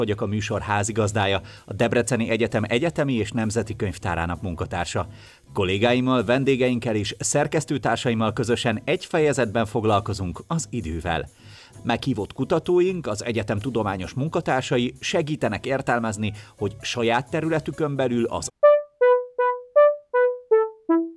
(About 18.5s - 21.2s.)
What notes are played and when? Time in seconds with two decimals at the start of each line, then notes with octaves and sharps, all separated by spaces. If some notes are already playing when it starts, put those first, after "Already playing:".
18.63 D5
19.01 B4
19.38 B4
19.76 D5
20.13 B4
20.51 A4
20.89 E4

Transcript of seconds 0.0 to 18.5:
vagyok a műsor házigazdája, a Debreceni Egyetem egyetemi és nemzeti könyvtárának munkatársa. Kollégáimmal, vendégeinkkel és szerkesztőtársaimmal közösen egy fejezetben foglalkozunk az idővel. Meghívott kutatóink, az egyetem tudományos munkatársai segítenek értelmezni, hogy saját területükön belül az